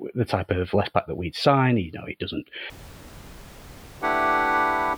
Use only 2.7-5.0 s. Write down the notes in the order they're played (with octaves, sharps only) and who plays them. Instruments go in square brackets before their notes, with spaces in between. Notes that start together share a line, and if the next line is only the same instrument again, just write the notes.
[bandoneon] A3 D4 E4 G4 B4 F#5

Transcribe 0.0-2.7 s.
the type of left back that we'd sign. You know, he doesn't